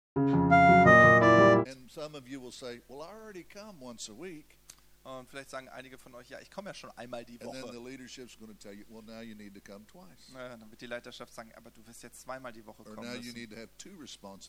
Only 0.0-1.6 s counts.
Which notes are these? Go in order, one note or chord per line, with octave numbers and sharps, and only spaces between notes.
C#3
F2
F2 F5
F#3
A#2 D#5
A#2
E4 D5
G3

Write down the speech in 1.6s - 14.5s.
And some of you will say, Well, I already come once a week. Und vielleicht sagen einige von euch, ja, ich komme ja schon einmal die And then the Woche. leadership's going to tell you, Well, now you need to come twice. Naja, dann wird die Leiterschaft sagen, aber du wirst jetzt zweimal die Woche kommen.